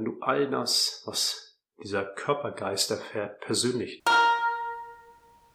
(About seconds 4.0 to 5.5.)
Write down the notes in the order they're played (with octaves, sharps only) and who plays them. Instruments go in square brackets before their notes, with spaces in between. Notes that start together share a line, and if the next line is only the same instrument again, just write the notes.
[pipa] A#4